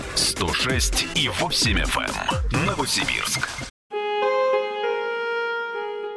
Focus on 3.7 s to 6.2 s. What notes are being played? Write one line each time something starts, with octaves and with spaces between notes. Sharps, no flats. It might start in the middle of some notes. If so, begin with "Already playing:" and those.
G#4
C5
G#4
A#4
G#4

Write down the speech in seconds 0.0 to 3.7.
106 и 8 FM. Новосибирск